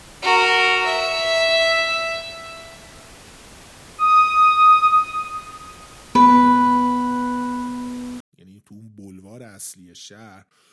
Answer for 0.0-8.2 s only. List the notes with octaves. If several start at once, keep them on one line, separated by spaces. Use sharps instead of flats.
F#4 A#4
E5
D#6
B3 B4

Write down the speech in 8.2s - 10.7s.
یعنی تو اون بلوار اصلی شهر